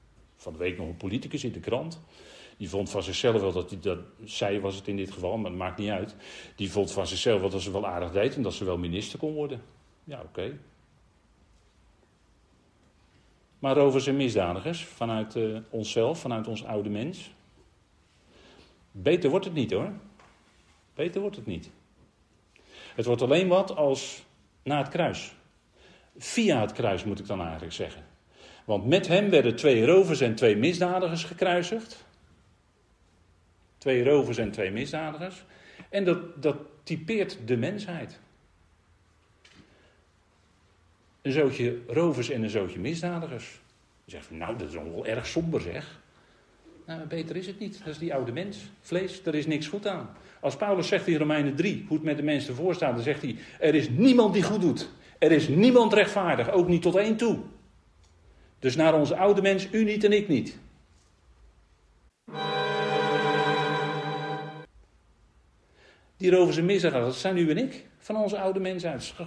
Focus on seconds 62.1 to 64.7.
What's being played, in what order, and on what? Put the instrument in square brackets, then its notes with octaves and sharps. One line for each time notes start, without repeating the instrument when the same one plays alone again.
[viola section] D3 D#3 G#3 B4 G5